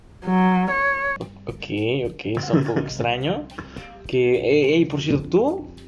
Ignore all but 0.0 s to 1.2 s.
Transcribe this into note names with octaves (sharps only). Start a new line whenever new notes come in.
F#3
C#5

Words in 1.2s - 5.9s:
Ok, ok, está un poco extraño. Que, ey, ey, por cierto, ¿tú?